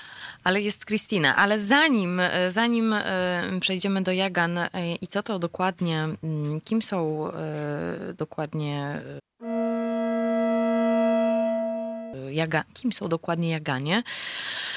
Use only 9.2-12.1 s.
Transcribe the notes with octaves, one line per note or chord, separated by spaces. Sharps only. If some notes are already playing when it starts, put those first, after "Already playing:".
A#3 E5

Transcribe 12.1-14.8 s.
Jaga, kim są dokładnie Jaganie,